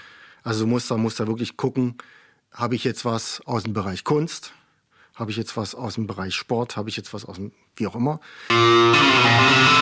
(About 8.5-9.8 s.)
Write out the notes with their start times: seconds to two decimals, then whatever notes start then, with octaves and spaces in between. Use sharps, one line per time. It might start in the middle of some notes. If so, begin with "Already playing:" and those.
Already playing: A#2
8.93 D3
9.01 C#3
9.09 C3
9.17 B2
9.24 A#2
9.38 C3
9.48 C#3
9.52 C3
9.66 D3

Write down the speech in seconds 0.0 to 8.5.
Also du musst da, musst da wirklich gucken, habe ich jetzt was aus dem Bereich Kunst? Habe ich jetzt was aus dem Bereich Sport? Habe ich jetzt was aus dem, wie auch immer?